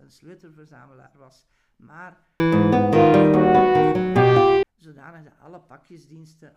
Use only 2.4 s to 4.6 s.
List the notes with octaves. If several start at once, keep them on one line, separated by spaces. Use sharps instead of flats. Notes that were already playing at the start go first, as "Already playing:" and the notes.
Already playing: E3
G#2
B3
D#3 F4
G3
D#2 F#4
B3
D#3
F#3
B2 G4
F4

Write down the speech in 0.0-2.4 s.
een sleutelverzamelaar was, maar